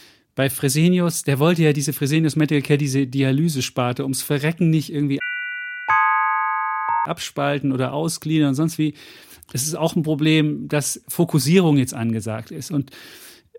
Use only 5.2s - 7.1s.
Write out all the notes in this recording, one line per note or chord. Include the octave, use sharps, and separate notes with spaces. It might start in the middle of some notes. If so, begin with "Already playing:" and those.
Already playing: F#6 B6 D7 F7
A5 C6 D#6 G#6 C#7
A#5